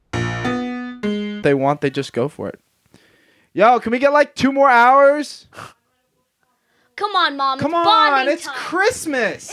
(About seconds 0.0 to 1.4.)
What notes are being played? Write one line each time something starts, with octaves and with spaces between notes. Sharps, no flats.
A#1
B3
G#3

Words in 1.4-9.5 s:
they want, they just go for it. Yo, can we get like two more hours? Come on, mom. Come it's on, it's time. Christmas.